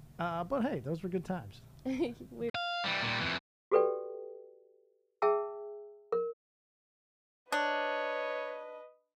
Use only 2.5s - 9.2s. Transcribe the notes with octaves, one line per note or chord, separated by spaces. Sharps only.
F5
E3 G3
A#2 G3
F2 E3
F#4 G4 A4 B4 D5 G5
G#4 E5 G5 A5 E6
A#4
D4 B4 C#5 D#5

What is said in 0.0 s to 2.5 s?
Uh, but hey, those were good times. We've